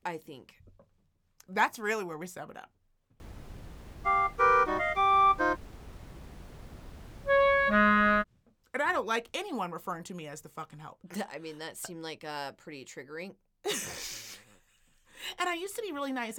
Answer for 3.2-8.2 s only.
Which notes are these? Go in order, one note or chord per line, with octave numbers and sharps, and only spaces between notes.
G4 F5
G4 A#4 B4 G5
G3 D#4 F#4
D#5 F5
G4 D6
D#4 F4 C5
C#5
G#3